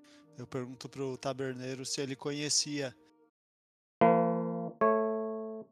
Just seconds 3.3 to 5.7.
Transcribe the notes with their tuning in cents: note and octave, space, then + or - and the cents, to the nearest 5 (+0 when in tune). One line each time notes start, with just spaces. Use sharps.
F3 -35 A#3 -35 B4 +30
A3 +0 C#5 -15